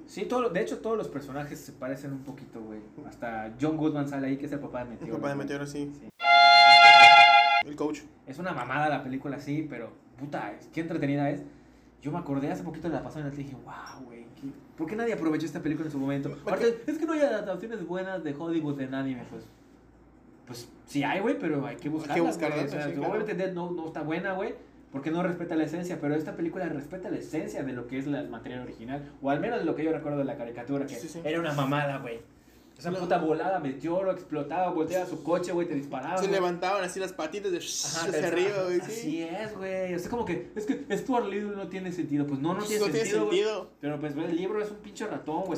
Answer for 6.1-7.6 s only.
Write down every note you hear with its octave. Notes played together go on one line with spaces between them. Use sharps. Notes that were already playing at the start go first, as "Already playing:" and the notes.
F5 G#5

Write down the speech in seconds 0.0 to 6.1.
Sí, todo, de hecho todos los personajes se parecen un poquito, güey. Hasta John Goodman sale ahí, que es el papá de El Meteoro. papá de. Meteoro, sí, Sí.